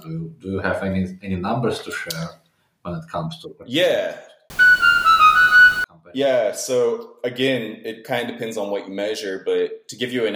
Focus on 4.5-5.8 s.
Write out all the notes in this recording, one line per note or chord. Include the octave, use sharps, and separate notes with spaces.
F#6
F6
E6
D#6
F#6
F#6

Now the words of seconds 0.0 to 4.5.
do you, do you have any any numbers to share when it comes to yeah